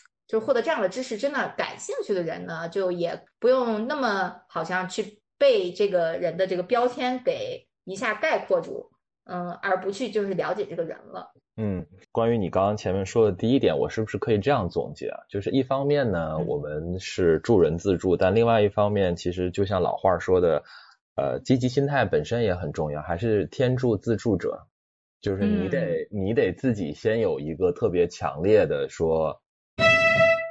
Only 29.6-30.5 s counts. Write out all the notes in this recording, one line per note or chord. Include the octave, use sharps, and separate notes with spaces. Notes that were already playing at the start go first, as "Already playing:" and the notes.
E5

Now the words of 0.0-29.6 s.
就是获得这样的知识，真的感兴趣的人呢，就也不用那么好像去被这个人的这个标签给一下概括住，嗯，而不去就是了解这个人了。嗯，关于你刚刚前面说的第一点，我是不是可以这样总结啊？就是一方面呢，我们是助人自助，但另外一方面，其实就像老话说的，呃，积极心态本身也很重要，还是天助自助者，就是你得你得自己先有一个特别强烈的说。